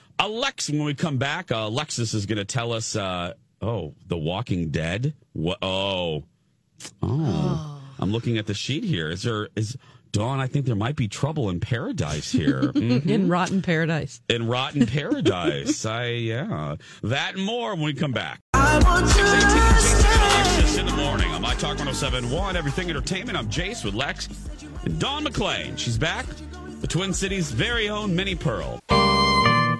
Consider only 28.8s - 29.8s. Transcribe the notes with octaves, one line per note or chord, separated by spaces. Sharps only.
C#2 G3 A#3 C6
A#2 D#3 E3 D5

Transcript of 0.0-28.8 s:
Alex, when we come back, uh, Alexis is gonna tell us. Uh, oh, The Walking Dead. What? Oh, oh. I'm looking at the sheet here. Is there is Dawn? I think there might be trouble in paradise here. Mhm. in Rotten Paradise. in rotten paradise. I yeah, that and more when we come back. Alexis in the morning on My Talk 1071, Everything Entertainment. I'm Jace with Lex and Dawn McClain. She's back. The Twin Cities' very own Minnie Pearl.